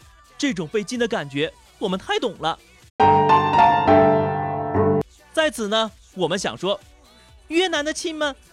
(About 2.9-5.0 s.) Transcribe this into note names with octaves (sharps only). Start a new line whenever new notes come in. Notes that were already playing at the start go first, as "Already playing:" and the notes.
G2 D3 A3 G5 A#5
A5 C6
A#5
F5 A5
G2 D3 A3 E5 G5
G2 D3 A3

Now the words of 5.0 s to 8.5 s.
在此呢，我们想说，越南的亲们，